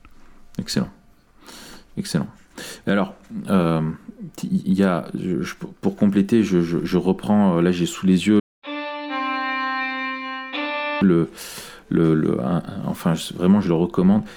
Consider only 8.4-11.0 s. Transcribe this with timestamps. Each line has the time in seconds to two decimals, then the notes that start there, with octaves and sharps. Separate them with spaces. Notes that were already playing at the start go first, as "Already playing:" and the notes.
8.63 D4
9.10 C4
10.52 D4